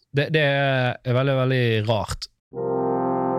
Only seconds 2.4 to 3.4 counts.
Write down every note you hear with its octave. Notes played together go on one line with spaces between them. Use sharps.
C2 C3 F3 C4 A#4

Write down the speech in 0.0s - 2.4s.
det, det er veldig veldig rart.